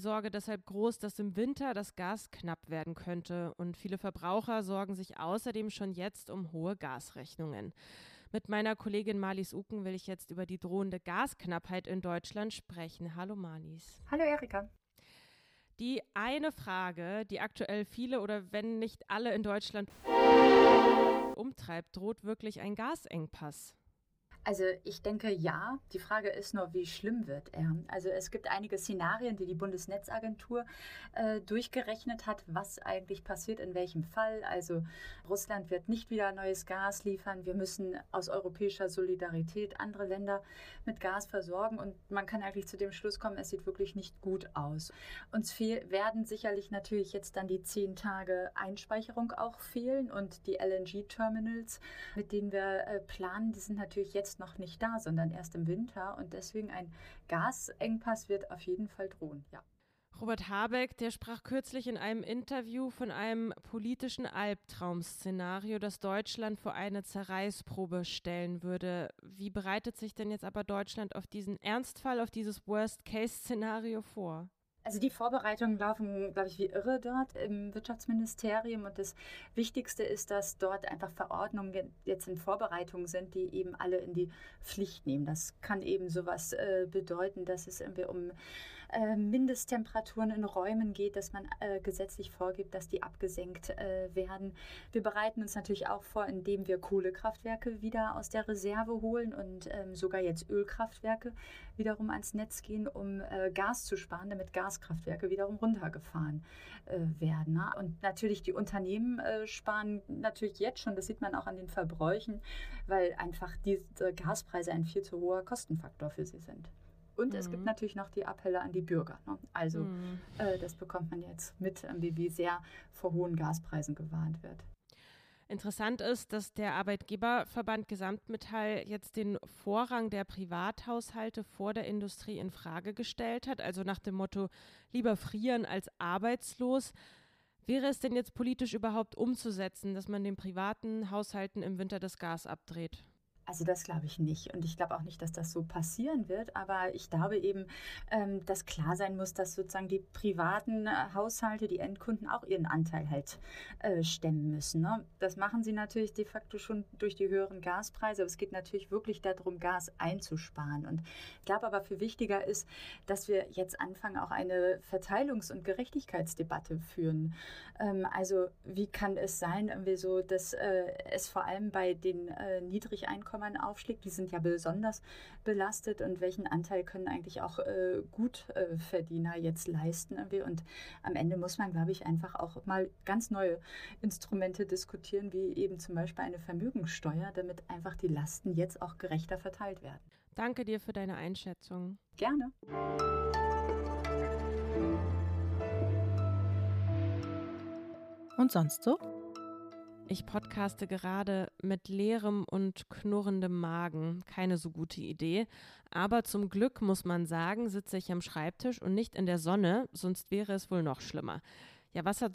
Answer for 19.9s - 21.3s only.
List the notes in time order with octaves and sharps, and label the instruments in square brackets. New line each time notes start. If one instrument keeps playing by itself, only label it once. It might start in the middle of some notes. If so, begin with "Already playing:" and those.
[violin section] A#3 C4 E4 G4 A#4